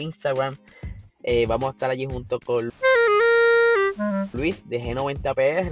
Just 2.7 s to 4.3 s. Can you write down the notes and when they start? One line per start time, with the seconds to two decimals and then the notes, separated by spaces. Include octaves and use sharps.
2.84 C5
2.95 A#4
3.08 G#4
3.20 A#4
3.76 G4
3.99 G#3
4.11 G3